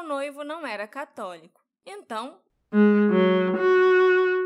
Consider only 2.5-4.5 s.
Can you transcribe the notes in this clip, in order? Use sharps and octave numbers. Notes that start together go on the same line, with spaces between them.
G#3
F#3
F#4